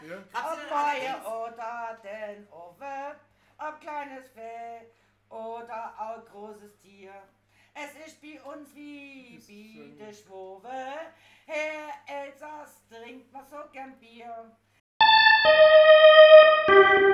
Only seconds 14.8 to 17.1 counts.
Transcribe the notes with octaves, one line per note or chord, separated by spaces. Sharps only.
A5
D#5
G4